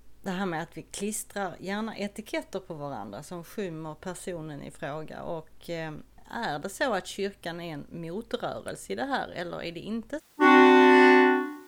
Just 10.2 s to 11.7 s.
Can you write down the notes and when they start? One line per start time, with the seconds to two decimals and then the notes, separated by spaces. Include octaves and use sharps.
10.41 C4 D4 F#4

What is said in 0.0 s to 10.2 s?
det här med att vi klistrar gärna etiketter på varandra som skymmer personen i fråga och eh, är det så att kyrkan är en motrörelse i det här eller är det inte